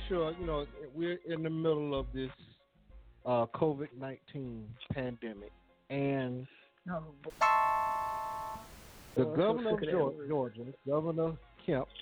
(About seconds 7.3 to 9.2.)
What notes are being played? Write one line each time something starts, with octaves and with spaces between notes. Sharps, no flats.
D#5 E5 A5 C6 C#6 E6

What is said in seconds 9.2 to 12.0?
the so governor of Georgia. Georgia, Governor Kemp,